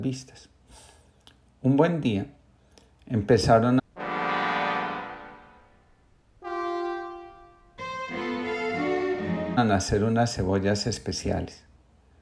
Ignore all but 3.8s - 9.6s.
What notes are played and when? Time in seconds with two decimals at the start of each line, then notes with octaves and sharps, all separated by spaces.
3.98 A#2 D3 F3 G3 G#3 B3
6.44 F4 G4
7.79 C5
8.12 B3 F4 A4
8.43 A4 F5
8.76 D4 F#4
9.19 F2 F#3 G#3 A3 D#4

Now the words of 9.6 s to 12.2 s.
a nacer unas cebollas especiales.